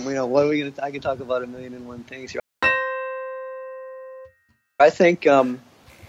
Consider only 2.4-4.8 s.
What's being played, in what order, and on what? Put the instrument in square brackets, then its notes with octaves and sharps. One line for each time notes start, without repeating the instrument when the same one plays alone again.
[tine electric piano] C5 [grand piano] A#6 E7